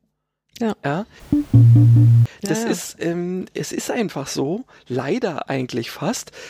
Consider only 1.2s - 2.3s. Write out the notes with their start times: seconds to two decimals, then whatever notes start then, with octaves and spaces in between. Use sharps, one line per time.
1.33 D4
1.54 A#2 C#4
1.76 D4
1.96 D4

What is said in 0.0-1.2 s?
ja. ja